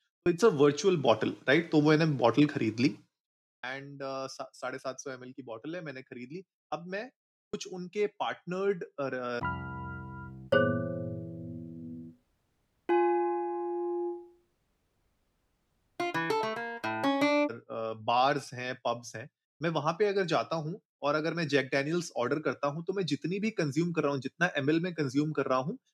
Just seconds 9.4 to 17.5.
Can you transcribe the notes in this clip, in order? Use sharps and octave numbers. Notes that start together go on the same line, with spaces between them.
C2 F2 B5 F6
G2 A#2 E3 B3 G#4 C5 C#5
F4 G#5
F4
E3
A4
A3
A#3
A2
C#4
D4